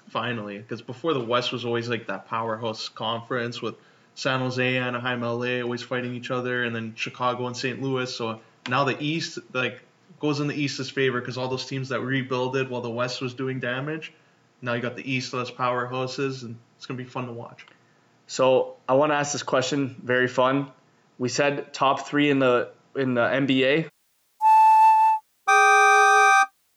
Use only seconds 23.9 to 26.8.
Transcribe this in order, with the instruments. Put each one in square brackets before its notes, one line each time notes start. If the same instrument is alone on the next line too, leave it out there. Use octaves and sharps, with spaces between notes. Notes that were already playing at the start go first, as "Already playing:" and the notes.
[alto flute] A5
[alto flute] G#4 [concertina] G5 D6 D#6